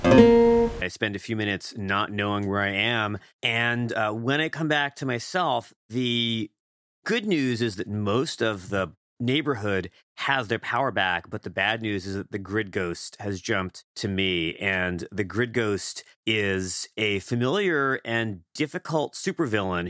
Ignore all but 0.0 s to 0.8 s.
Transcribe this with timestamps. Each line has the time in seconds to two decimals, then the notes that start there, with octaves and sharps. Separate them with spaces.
0.04 F2
0.11 C3
0.18 A#3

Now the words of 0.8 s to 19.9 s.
I spend a few minutes not knowing where I am. And uh, when I come back to myself, the good news is that most of the neighborhood has their power back. But the bad news is that the grid ghost has jumped to me. And the grid ghost is a familiar and difficult supervillain